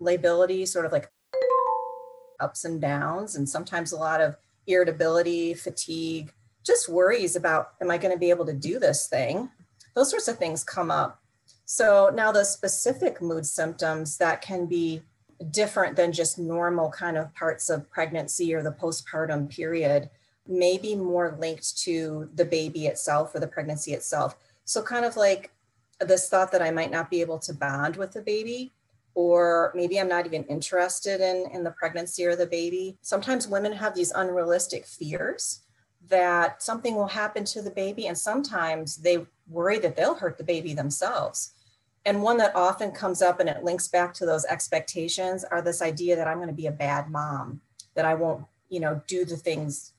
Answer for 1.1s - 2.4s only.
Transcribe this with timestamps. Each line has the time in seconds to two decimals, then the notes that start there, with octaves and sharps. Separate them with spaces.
1.34 C5
1.42 B4
1.50 C6
1.58 B5
1.66 A5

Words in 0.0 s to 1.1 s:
lability, sort of like